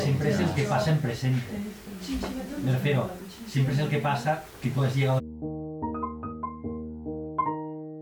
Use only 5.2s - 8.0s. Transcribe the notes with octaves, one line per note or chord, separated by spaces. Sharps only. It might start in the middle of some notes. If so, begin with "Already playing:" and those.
Already playing: D#2
D#3
D#2 A#5
D#6
C6
D#2 D#6
C6
D#2
D#3
C6
D#3 A#5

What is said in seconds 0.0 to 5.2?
siempre es el que pasa en presente. Me refiero, siempre es el que pasa que tú has llegado